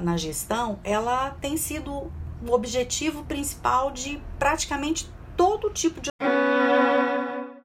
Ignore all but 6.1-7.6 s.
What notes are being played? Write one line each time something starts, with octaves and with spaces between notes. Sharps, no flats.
B3 C#4